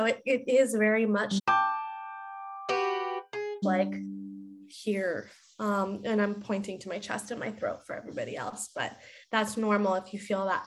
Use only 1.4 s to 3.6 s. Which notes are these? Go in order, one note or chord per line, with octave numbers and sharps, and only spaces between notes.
G5 A5 D6 G6
F#4 G4 B4
G#4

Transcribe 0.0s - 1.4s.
it, it is very much